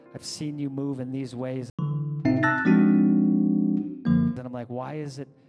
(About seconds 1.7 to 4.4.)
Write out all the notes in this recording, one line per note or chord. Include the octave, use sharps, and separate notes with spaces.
D3 E3
G1 A2 C3 C4 D#4 E5
A5 E6 F#6 A6 A#6
F3 G#3 C4 D4 D#4 F#4
F#2 D3 F3 A#3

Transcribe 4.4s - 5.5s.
And I'm like, why is it,